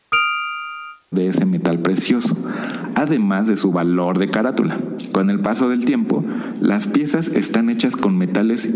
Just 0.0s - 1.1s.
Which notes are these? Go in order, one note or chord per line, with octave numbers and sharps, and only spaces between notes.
D#6 F6 D7 F7